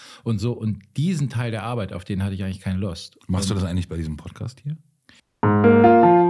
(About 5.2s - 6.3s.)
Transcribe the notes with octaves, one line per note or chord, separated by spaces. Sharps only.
G#2
A#3
F4
F3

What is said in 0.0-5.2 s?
und so. Und diesen Teil der Arbeit, auf den hatte ich eigentlich keine Lust. Machst du das eigentlich bei diesem Podcast hier?